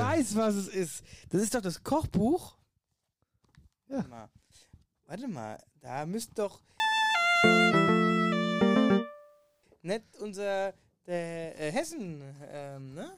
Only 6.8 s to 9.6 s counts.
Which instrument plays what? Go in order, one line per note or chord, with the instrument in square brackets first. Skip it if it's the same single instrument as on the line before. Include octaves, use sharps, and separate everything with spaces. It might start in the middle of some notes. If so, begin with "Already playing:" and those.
Already playing: [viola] A5
F5
[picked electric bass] F3 A3
[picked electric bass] E3 G3 [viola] E5
[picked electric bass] F3 A3
[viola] D5
[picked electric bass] G3 A#3
A3 C4
G3 A#3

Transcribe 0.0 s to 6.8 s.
Ich weiß, was es ist. Das ist doch das Kochbuch. Ja. Warte mal, Warte mal da müsste doch